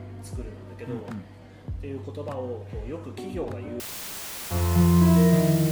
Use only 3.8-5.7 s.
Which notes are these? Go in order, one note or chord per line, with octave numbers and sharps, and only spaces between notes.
F2
F3
E4
A#4
D#3